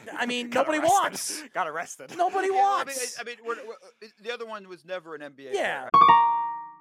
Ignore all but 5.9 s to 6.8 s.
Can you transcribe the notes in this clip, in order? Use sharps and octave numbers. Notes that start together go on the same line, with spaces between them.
C#6
D6
A#5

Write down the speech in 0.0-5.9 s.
I mean, nobody wants, Got arrested. nobody Yeah, I mean, wants. I mean, we're, we're, uh, the other one was never an NBA Yeah, player.